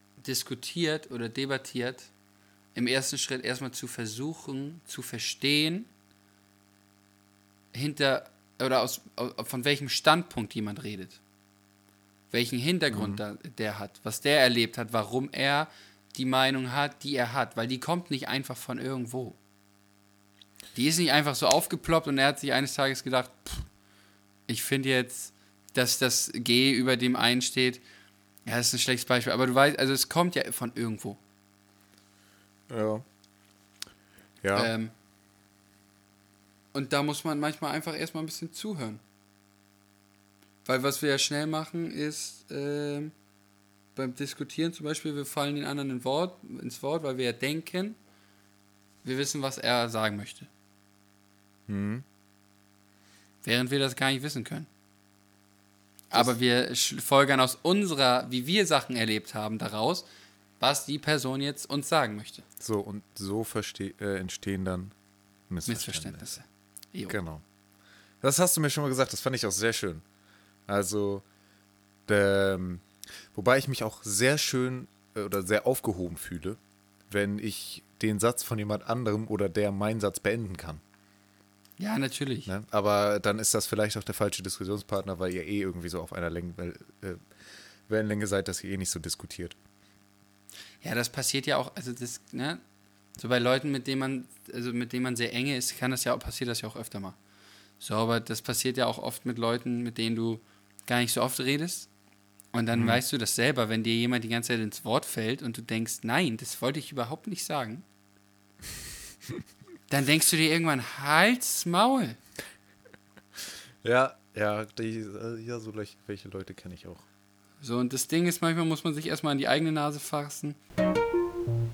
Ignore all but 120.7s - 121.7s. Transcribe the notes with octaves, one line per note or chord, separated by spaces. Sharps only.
F#2 F#3 D#4
A#4
F4
A#2